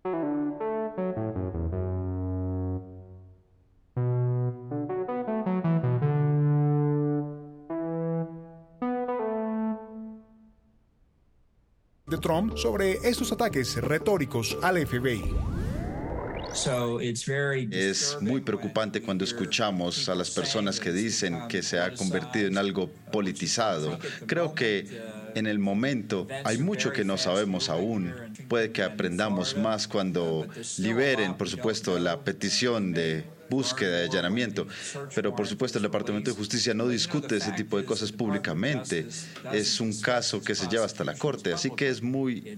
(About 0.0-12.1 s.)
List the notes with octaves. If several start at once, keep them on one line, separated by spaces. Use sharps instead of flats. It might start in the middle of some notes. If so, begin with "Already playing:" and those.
F#3
E3
D3
A3
F#3
A2
F#2
E2
F#2
B2
D3
F#3
B3
A3
F#3
E3
B2
D3
E3
B3
B3
A3